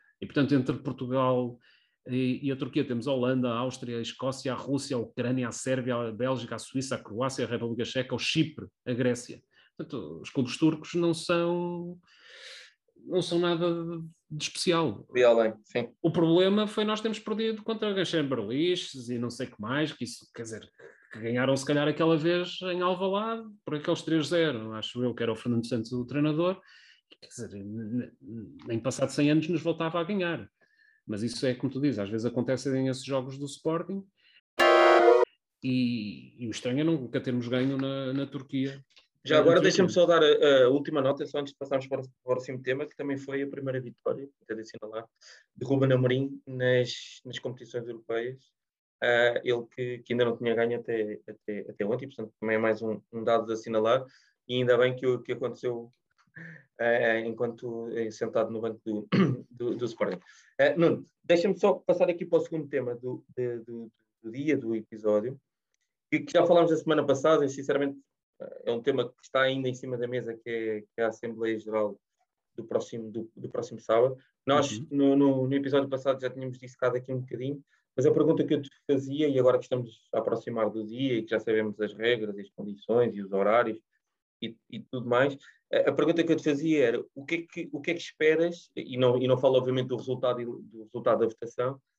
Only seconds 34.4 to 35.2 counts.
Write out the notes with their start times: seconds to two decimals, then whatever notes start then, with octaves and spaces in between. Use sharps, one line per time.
34.60 F4 F#4 A#4 B4 C#5 D#5 E5 G5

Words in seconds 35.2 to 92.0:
e, e o estranho é nunca termos ganho na, na Turquia. Já agora deixa-me só dar a, a, última nota, só antes de passarmos para o próximo tema, que também foi a primeira vitória, até de lá, de Ruben Amorim nas, nas competições europeias. Uh, ele que, que, ainda não tinha ganho até, até, até ontem, portanto também é mais um, um dado de assinalar, e ainda bem que, que aconteceu uh, enquanto uh, sentado no banco do, do, do Sporting. Uh, Nuno, deixa-me só passar aqui para o segundo tema do, de, do, do, dia, do episódio, que, que já falámos a semana passada, e sinceramente é um tema que está ainda em cima da mesa, que é, que é a Assembleia Geral do próximo, do, do próximo sábado. Nós, uhum. no, no, no, episódio passado, já tínhamos dissecado aqui um bocadinho, mas a pergunta que eu te fazia, e agora que estamos a aproximar do dia e que já sabemos as regras, as condições e os horários, e, e, tudo mais. A pergunta que eu te fazia era o que é que, o que, é que esperas, e não, e não falo obviamente do resultado, do resultado da votação,